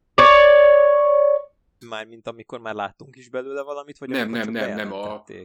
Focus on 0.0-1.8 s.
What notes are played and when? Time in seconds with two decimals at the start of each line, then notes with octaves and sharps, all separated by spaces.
0.18 C#5 D5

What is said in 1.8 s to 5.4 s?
Mármint amikor már láttunk is belőle valamit, vagy Nem, nem, nem, nem, a,